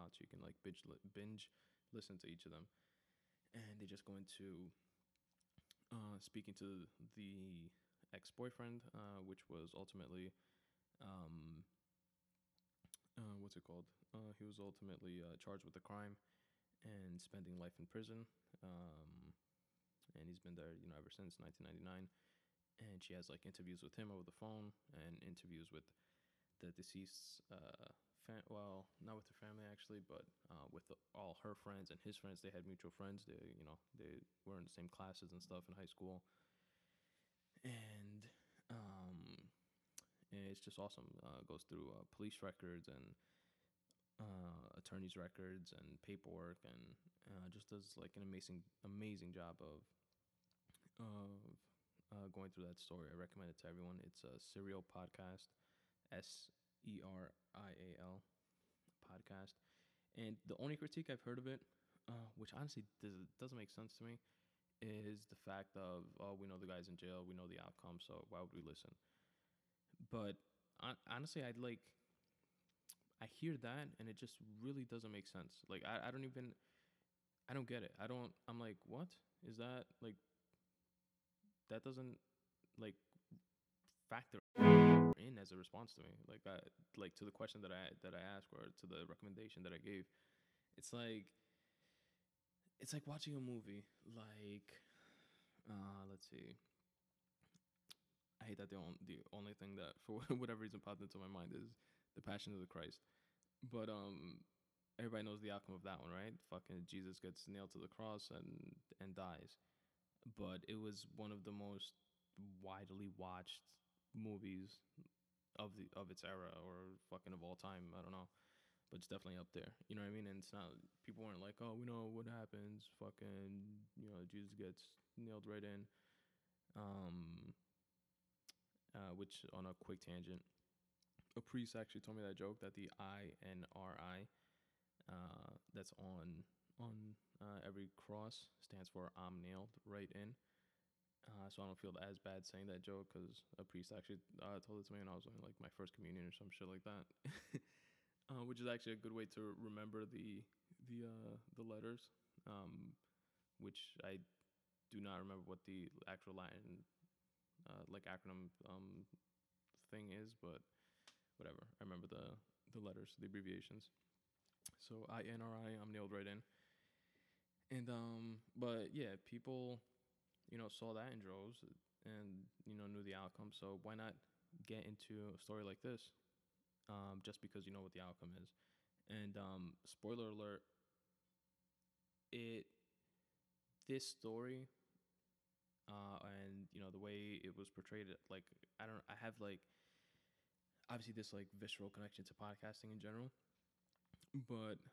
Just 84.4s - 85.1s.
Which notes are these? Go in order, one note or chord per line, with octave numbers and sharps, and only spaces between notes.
G#2 E3 G#3 B3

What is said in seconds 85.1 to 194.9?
in as a response to me like I, like to the question that I that I asked or to the recommendation that I gave it's like it's like watching a movie like uh let's see I hate that the only the only thing that for whatever reason popped into my mind is the Passion of the Christ but um everybody knows the outcome of that one right fucking Jesus gets nailed to the cross and and dies but it was one of the most widely watched movies of the of its era or fucking of all time. I don't know, but it's definitely up there. You know what I mean? And it's not people weren't like, oh, we know what happens. Fucking, you know, Jesus gets nailed right in. Um, uh, which on a quick tangent, a priest actually told me that joke that the I N R I, uh, that's on on uh, every cross stands for I'm nailed right in. Uh, so I don't feel as bad saying that joke because a priest actually uh, told it to me when I was doing like my first communion or some shit like that, uh, which is actually a good way to remember the the the letters, um, which I do not remember what the actual Latin like acronym um, thing is, but whatever. I remember the the letters, the abbreviations. So I N R I, I'm nailed right in. And um, but yeah, people you know, saw that in droves and, you know, knew the outcome. So why not get into a story like this um, just because you know what the outcome is. And um, spoiler alert, it this story uh, and you know the way it was portrayed, like I don't, I have like obviously this like visceral connection to podcasting in general, but